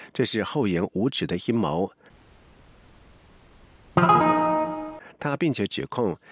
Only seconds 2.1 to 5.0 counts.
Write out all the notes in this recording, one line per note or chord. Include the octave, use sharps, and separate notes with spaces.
F3
E4
G#4
A#3
D#4